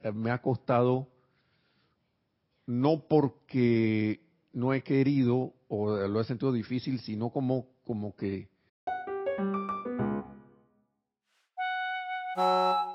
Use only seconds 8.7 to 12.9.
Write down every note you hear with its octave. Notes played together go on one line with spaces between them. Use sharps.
F#5
G4
C#5
G3
D6
D6
B3
C#2
F#5
F#3 G#5 E6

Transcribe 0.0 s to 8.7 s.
me ha costado no porque no he querido o lo he sentido difícil, sino como, como que,